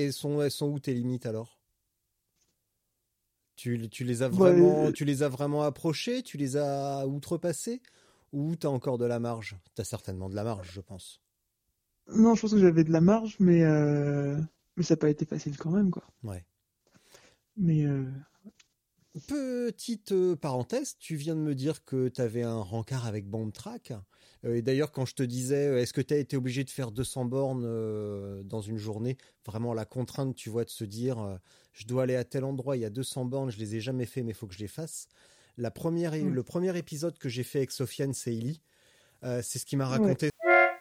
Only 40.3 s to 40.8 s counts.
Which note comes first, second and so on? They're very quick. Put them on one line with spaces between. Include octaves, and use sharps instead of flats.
E5 F4 C#5 F#5